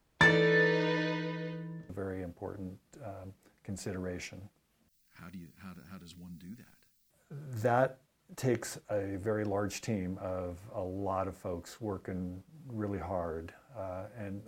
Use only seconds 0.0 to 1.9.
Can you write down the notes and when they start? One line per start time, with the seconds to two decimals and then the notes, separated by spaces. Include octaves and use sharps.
0.21 E3 D#4 A4 B4 D5 A6